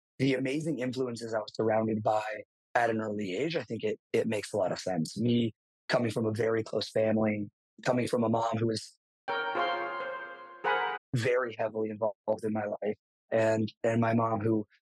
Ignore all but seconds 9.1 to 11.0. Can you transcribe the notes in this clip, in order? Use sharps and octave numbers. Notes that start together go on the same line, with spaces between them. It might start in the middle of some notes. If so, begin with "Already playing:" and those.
A#4 C#5 G5
F4 G#4 C5 C#5 F5 C6
C5
G#4 A#4 C5 F#5 G#5 B5